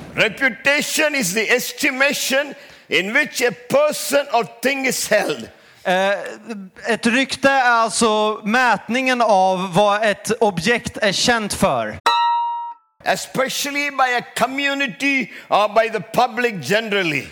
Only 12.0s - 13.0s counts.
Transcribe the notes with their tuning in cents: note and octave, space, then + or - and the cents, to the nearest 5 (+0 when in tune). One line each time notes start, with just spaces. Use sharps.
A#5 +20 E6 +5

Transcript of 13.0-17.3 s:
especially by a community or by the public generally.